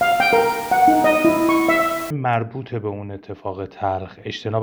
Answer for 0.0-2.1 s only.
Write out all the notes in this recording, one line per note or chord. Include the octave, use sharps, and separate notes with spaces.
F5
G5
A#4
F#5
D#4
D#5
E4
C#6
E5